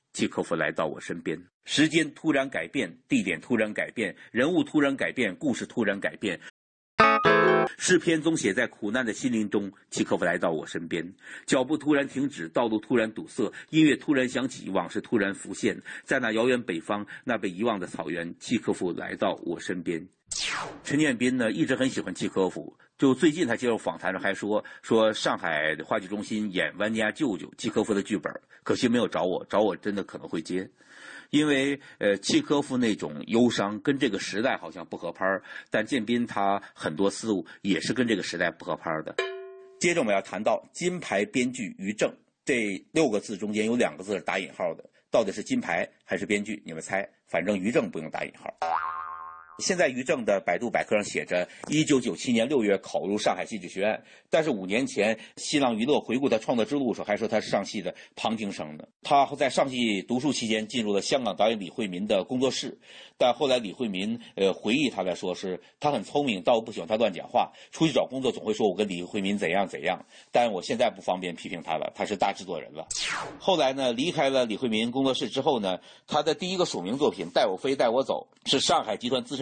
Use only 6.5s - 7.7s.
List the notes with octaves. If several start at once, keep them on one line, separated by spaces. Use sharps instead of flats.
A3 C#4 D#6
E3 A3 G#4 C5
F#4 G5